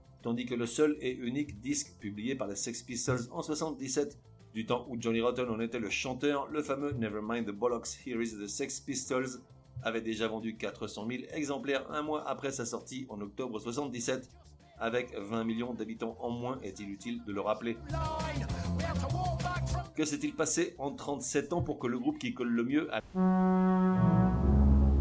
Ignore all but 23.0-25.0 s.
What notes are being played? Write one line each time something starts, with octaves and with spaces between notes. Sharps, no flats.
F#3
B1 A#2 E3
F1 C#2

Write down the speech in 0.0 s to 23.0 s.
tandis que le seul et unique disque publié par les Sex Pistols en 77, du temps où Johnny Rotten en était le chanteur, le fameux Nevermind the Bollocks, Here is the Sex Pistols, avait déjà vendu 400 000 exemplaires un mois après sa sortie en octobre 77, avec 20 millions d'habitants en moins, est-il utile de le rappeler? Que s'est-il passé en 37 ans pour que le groupe qui colle le mieux à